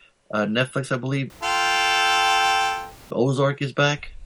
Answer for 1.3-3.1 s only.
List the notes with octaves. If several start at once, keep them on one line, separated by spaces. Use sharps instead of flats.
F4 A4 G5